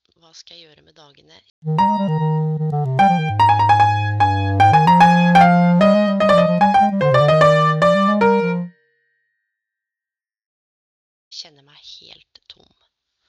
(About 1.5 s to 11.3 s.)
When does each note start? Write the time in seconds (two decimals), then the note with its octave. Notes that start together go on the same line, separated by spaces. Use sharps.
1.65 D#3
1.78 G3 A#5
1.89 G#3
1.98 G3
2.09 D#3
2.19 D#3
2.59 D#3
2.72 D3
2.85 C3
2.99 G3 G5
3.09 F3
3.19 D#3
3.30 G#2
3.40 A#5
3.49 G#5
3.59 A#5
3.69 G#5
3.80 G#5
4.20 G2 G#5
4.60 G#2 G5
4.73 D#3 G#5
4.87 F3 A#5
5.00 G#5
5.35 G5
5.41 F5
5.80 G3 D#5
5.94 G#3
6.08 G3
6.20 G3 D#5
6.29 D5
6.34 F3 D#5
6.48 F3
6.60 G3 G#5
6.74 G5
6.81 G#3
6.91 G3
7.01 D3 C5
7.11 C3 D5
7.21 D3
7.28 D#3 D#5
7.41 D5
7.82 F3 D5
7.95 G3
8.08 G#3
8.21 G3 A#4
8.42 F3